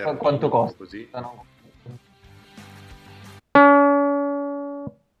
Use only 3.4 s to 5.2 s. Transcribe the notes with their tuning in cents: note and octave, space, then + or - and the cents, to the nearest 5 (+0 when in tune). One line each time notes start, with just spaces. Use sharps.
C#4 +40